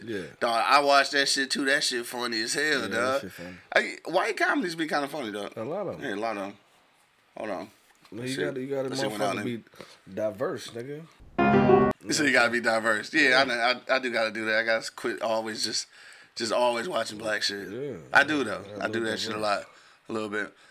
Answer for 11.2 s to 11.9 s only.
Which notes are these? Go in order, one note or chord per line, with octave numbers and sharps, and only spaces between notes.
C#2 F4
B2 G4
B2 F#4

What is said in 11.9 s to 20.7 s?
So you gotta be diverse. Yeah, I, I I do gotta do that. I gotta quit always just just always watching black shit. Yeah. I do though. I do that shit a lot, a little bit.